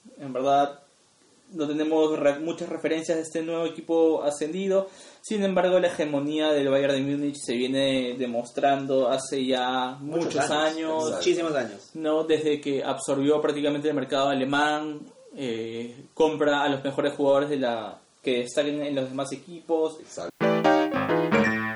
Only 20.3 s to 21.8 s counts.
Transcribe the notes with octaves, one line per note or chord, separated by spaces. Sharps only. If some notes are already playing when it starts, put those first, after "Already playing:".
E3 A3 G4 B4 D5
D#4 G4 C#5 F5 G5
G#1 C4 C#5
E3 D#4 F4 G#4 B4
D2 G#2 A3 A#4 C#5 D7
A2 A6 A#6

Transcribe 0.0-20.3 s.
en verdad no tenemos re- muchas referencias de este nuevo equipo ascendido. Sin embargo, la hegemonía del Bayern de Múnich se viene demostrando hace ya muchos, años, exacto. Muchísimos años. no desde que absorbió prácticamente el mercado alemán, eh, compra a los mejores jugadores de la que destaquen en los demás equipos, Exacto.